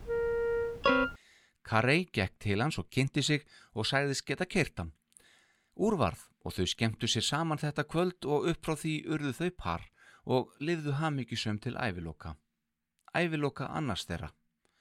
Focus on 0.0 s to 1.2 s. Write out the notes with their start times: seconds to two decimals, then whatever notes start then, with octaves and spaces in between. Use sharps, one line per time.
0.08 A#4
0.86 C4 B4 C#5 F6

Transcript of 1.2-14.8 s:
Carrie gekk til hans og kynnti sig og sæðis geta kert hann. Úrvarð og þau skemmtu sér saman þetta kvöld og upp frá því urðu þau par og lifðu hamíkisum til æviloka. Æviloka annars þeirra.